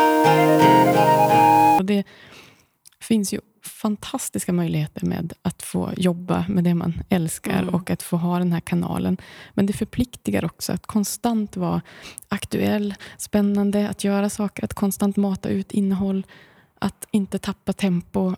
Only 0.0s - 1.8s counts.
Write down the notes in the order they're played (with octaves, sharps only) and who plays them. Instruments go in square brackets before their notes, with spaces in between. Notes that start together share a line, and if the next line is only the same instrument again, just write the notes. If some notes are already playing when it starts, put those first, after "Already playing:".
Already playing: [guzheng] A#3 D#4 F4
[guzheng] D#3 C4 F4 [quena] G#5
[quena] F5
D#5
[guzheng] F2 C3 G#3 [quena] A#5
[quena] F5
[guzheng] D#3 C4 D#4 [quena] G#5
[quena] A#5
G#5
[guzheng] A#2 A#3 D#4 [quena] G#5